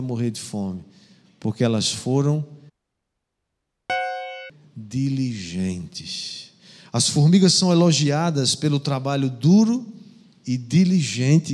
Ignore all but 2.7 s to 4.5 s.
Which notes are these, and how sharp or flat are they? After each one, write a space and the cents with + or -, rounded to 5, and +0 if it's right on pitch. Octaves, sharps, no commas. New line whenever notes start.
C5 +10 F#5 -10